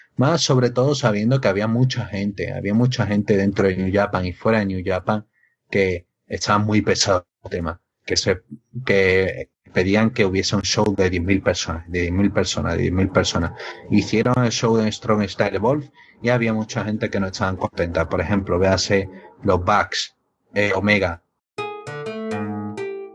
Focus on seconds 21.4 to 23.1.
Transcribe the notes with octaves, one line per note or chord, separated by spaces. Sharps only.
G#4
D3
A3
G#2
G4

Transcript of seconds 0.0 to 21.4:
Más sobre todo sabiendo que había mucha gente, había mucha gente dentro de New Japan y fuera de New Japan que estaba muy pesado el tema. Que se, que pedían que hubiese un show de 10.000 personas, de 10.000 personas, de 10.000 personas. Hicieron el show de Strong Style Evolve y había mucha gente que no estaban contenta. Por ejemplo, véase los Bucks, eh, Omega,